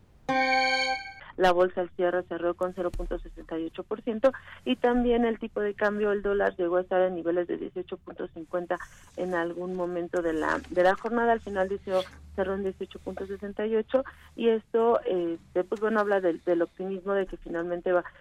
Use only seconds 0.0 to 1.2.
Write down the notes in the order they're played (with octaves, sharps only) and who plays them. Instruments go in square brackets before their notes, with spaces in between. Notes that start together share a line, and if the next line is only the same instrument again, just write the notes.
[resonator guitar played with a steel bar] C4 [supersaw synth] G5 C#7